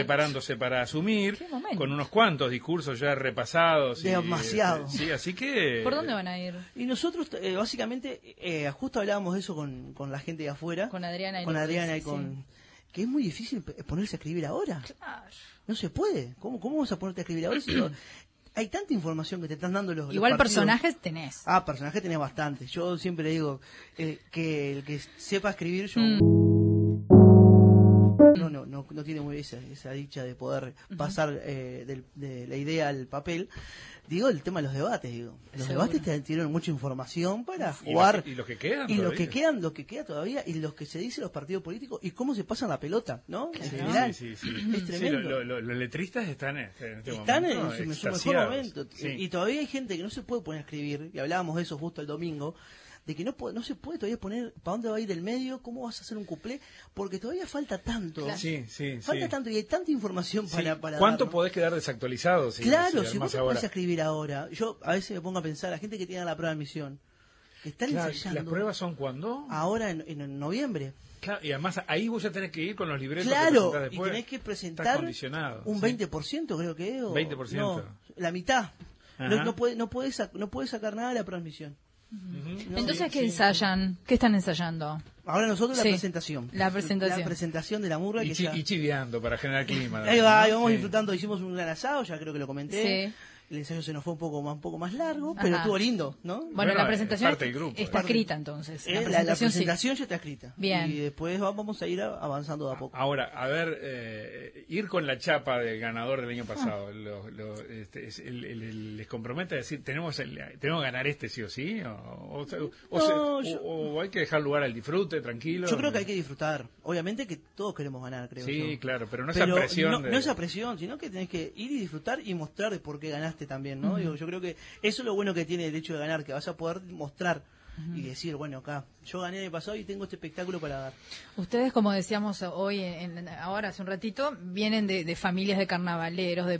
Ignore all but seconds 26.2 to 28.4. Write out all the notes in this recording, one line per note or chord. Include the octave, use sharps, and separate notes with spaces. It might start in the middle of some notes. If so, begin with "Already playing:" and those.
Already playing: G#2 E3 G#3
G#2 F#3
D4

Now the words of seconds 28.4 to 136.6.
uno no, no, no tiene muy esa, esa dicha de poder pasar eh, del- de la idea al papel. Digo el tema de los debates, digo. Los Seguro. debates te tienen mucha información para los jugar. y los que quedan Y los que quedan, lo que queda todavía, y los que se dicen los partidos políticos, y cómo se pasan la pelota, ¿no? En Sí, general. sí, sí, sí. Es Sí, tremendo. lo- lo- lo- los letristas están en este, en este Están en su, en su mejor momento. Sí. Y todavía hay gente que no se puede poner a escribir, y hablábamos de eso justo el domingo, de que no, no se puede todavía poner para dónde va a ir el medio, cómo vas a hacer un cuplé, porque todavía falta tanto. Sí, sí, Falta sí. tanto y hay tanta información Sí. para, para ¿Cuánto dar, ¿no? podés quedar desactualizado? Si, Claro, si si vos ahora? a escribir ahora, yo a veces me pongo a pensar, la gente que tiene la prueba de admisión, que están Claro, ensayando ¿Las pruebas son cuándo? ahora en, en noviembre. Claro, y además ahí vos ya tenés que ir con los libretos que Claro, presentás y después. tenés que presentar un sí. 20% creo que es, o- 20%. no, la mitad. No, no puede no puede no puede sacar nada de la transmisión. Entonces, ¿qué sí. ensayan? ¿Qué están ensayando? Ahora nosotros Sí, la presentación. la presentación. La presentación de la murga Y, que chi- ya- y chiviando para generar clima. Ahí va, ahí ¿no? vamos Sí. disfrutando, hicimos un gran asado, ya creo que lo comenté. El ensayo se nos fue un poco más, un poco más largo, pero Ajá. estuvo lindo, ¿no? Bueno, Bueno, la es presentación parte del grupo, está eh. escrita entonces. Eh, La la, la presentación, sí. presentación ya está escrita. Bien. Y después va- vamos a ir avanzando de a poco. Ahora, a ver, eh, ir con la chapa del ganador del año Ah. pasado, lo- lo- este, es- el- el- el- ¿les compromete a decir, tenemos, el- tenemos que ganar este sí o sí? ¿O, o o No, o- yo- o hay que dejar lugar al disfrute, tranquilo? Yo creo que hay que disfrutar. Obviamente que todos queremos ganar, creo Sí, yo. claro, pero no esa presión No, de- no esa presión, sino que tenés que ir y disfrutar y mostrar de por qué ganaste también, ¿no? Digo, yo creo que eso es lo bueno que tiene el hecho de ganar, que vas a poder mostrar y decir, bueno, acá, yo gané el pasado y tengo este espectáculo para dar. Ustedes, como decíamos hoy, en, ahora hace un ratito, vienen de, familias de carnavaleros, de